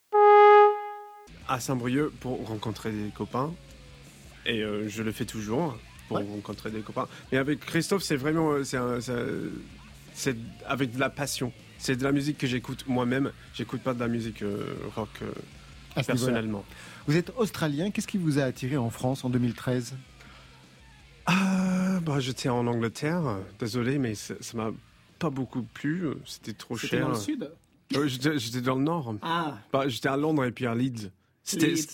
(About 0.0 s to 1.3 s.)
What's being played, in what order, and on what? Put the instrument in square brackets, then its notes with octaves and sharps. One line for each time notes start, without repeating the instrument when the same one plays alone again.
[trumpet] G#4